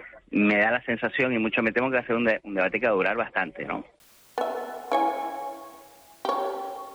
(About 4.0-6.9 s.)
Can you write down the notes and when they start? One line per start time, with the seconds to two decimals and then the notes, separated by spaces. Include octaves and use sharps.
4.38 B3 E5
4.92 E4 C#5 G#5
6.25 G4 C#5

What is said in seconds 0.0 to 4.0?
me da la sensación y mucho me temo que va a ser un, debate que va a durar bastante, ¿no?